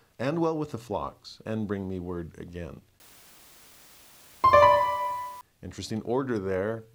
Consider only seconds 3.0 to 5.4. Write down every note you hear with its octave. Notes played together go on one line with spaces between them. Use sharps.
C6
D5
B5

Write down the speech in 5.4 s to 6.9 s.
Interesting order there.